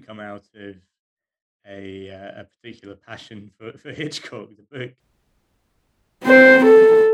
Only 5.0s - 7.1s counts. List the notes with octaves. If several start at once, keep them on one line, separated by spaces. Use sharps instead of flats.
C4 C5
A4